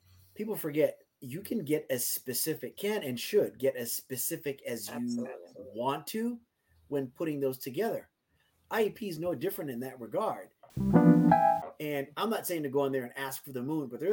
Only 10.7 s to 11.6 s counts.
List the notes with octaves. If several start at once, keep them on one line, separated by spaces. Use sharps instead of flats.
C2 G3
E3 F3 A#3 B3 D4
E5 G5 G#5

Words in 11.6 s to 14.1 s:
And I'm not saying to go in there and ask for the moon, but there